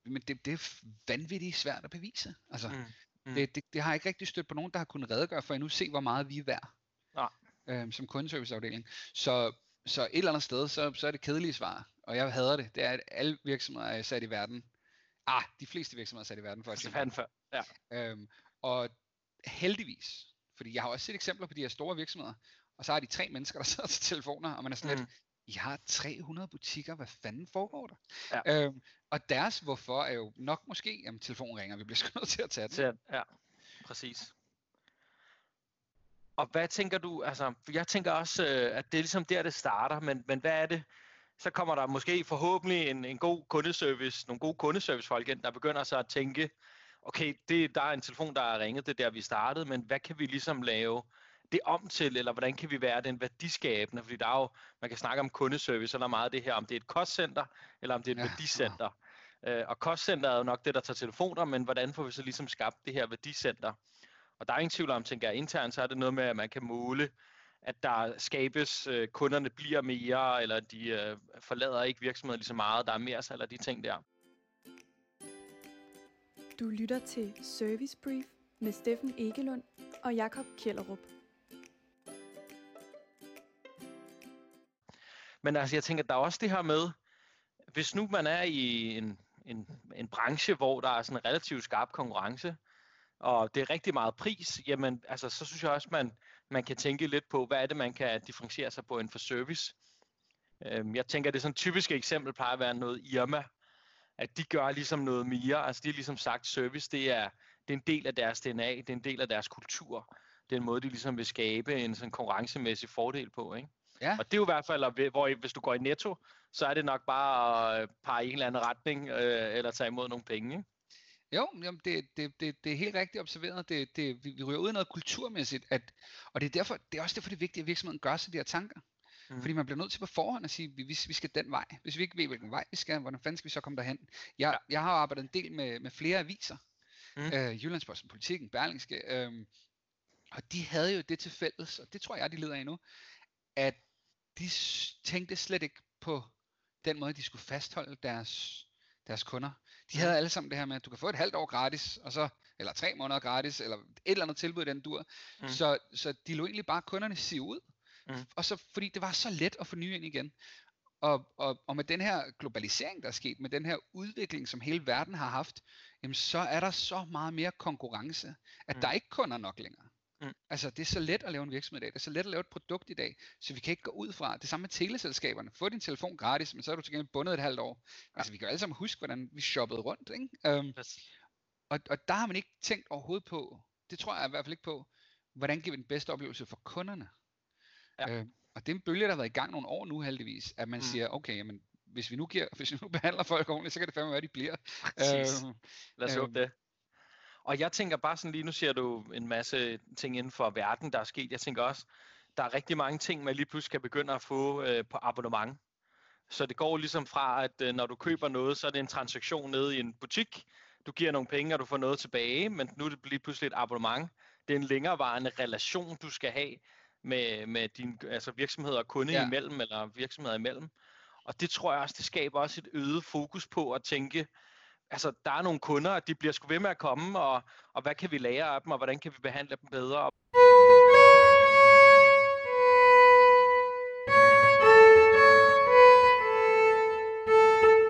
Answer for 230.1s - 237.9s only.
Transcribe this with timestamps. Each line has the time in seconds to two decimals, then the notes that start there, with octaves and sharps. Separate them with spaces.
230.36 B4
230.90 C#5
231.43 C#5
232.50 B4
234.10 C#5
234.62 A4
235.15 C#5
235.69 B4
236.22 A4
237.29 A4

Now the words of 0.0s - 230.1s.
Men det, det er vanvittigt svært at bevise. Altså, mm. Mm. Det, det, det har ikke rigtig stødt på nogen, der har kunnet redegøre for endnu, se hvor meget vi er værd. Ja. Øhm, som kundeserviceafdeling. Så, så et eller andet sted, så, så er det kedelige svar. Og jeg hader det. Det er, at alle virksomheder er sat i verden. Ah, de fleste virksomheder er sat i verden for at tjene for. Ja. Øhm, og heldigvis, fordi jeg har også set eksempler på de her store virksomheder, og så har de tre mennesker, der sidder til telefoner, og man er sådan mm. lidt, i har 300 butikker, hvad fanden foregår der? Ja. Øhm, og deres hvorfor er jo nok måske, jamen telefonen ringer, vi bliver sgu nødt til at tage den. Ja, præcis. Og hvad tænker du, altså jeg tænker også, øh, at det er ligesom der, det starter, men, men hvad er det, så kommer der måske forhåbentlig en, en god kundeservice, nogle gode kundeservicefolk ind, der begynder så at tænke, okay, det, der er en telefon, der er ringet, det er der, vi startede, men hvad kan vi ligesom lave det om til, eller hvordan kan vi være den værdiskabende? Fordi der er jo, man kan snakke om kundeservice, eller meget af det her, om det er et kostcenter, eller om det er et ja. værdicenter. Øh, og kostcenter er jo nok det, der tager telefoner, men hvordan får vi så ligesom skabt det her værdicenter? Og der er ingen tvivl om, tænker jeg, internt, så er det noget med, at man kan måle, at der skabes, øh, kunderne bliver mere, eller de øh, forlader ikke virksomheden lige så meget, der er mere salg af de ting der. Du lytter til Service Brief med Steffen Egelund og Jakob Kjellerup. Men altså, jeg tænker, der er også det her med, hvis nu man er i en, en, en branche, hvor der er sådan en relativt skarp konkurrence, og det er rigtig meget pris, jamen altså, så synes jeg også, man man kan tænke lidt på, hvad er det, man kan differentiere sig på inden for service. Øhm, jeg tænker, det er sådan typiske eksempel plejer at være noget Irma, at de gør ligesom noget mere. Altså de har ligesom sagt, service det er, det er en del af deres DNA, det er en del af deres kultur. Det er en måde, de ligesom vil skabe en sådan konkurrencemæssig fordel på. Ikke? Ja. Og det er jo i hvert fald, hvor hvis du går i netto, så er det nok bare at pege i en eller anden retning, øh, eller tage imod nogle penge. Ikke? Jo, jamen det, det, det, det er helt rigtigt observeret. Det, det, vi, vi ryger ud i noget kulturmæssigt, at, og det er, derfor, det er også derfor, det er vigtigt, at virksomheden gør sig de her tanker. Mm. Fordi man bliver nødt til på forhånd at sige, at vi, vi skal den vej. Hvis vi ikke ved, hvilken vej vi skal, hvordan fanden skal vi så komme derhen? Jeg, ja. jeg har arbejdet en del med, med flere aviser. Mm. Øh, Jyllandsposten, Politiken, Berlingske. Øh, og de havde jo det til fælles, og det tror jeg, de leder af nu, at de tænkte slet ikke på den måde, de skulle fastholde deres, deres kunder. De havde alle sammen det her med, at du kan få et halvt år gratis, og så, eller tre måneder gratis, eller et eller andet tilbud i den dur. Mm. Så, så de lå egentlig bare kunderne sige ud. Mm. Og så, fordi det var så let at få nye ind igen. Og, og, og med den her globalisering, der er sket, med den her udvikling, som hele verden har haft, jamen så er der så meget mere konkurrence, at mm. der ikke kun er nok længere. Mm. Altså, det er så let at lave en virksomhed i dag. Det er så let at lave et produkt i dag, så vi kan ikke gå ud fra det samme med teleselskaberne. Få din telefon gratis, men så er du til gengæld bundet et halvt år. Altså, vi kan jo alle sammen huske, hvordan vi shoppede rundt. Ikke? Um, yes. og, og der har man ikke tænkt overhovedet på, det tror jeg i hvert fald ikke på, hvordan giver vi den bedste oplevelse for kunderne. Ja. Uh, og det er en bølge, der har været i gang nogle år nu heldigvis, at man mm. siger, okay, jamen, hvis vi nu giver, hvis vi nu behandler folk ordentligt, så kan det fandme være, at de bliver. Uh, Lad os uh, håbe det. Og jeg tænker bare sådan lige, nu ser du en masse ting inden for verden, der er sket. Jeg tænker også, der er rigtig mange ting, man lige pludselig kan begynde at få øh, på abonnement. Så det går ligesom fra, at øh, når du køber noget, så er det en transaktion nede i en butik. Du giver nogle penge, og du får noget tilbage, men nu er det lige pludselig et abonnement. Det er en længerevarende relation, du skal have med, med din altså virksomheder og kunde ja. imellem, eller virksomheder imellem. Og det tror jeg også, det skaber også et øget fokus på at tænke, altså, der er nogle kunder, at de bliver sgu ved med at komme, og, og hvad kan vi lære af dem, og hvordan kan vi behandle dem bedre, og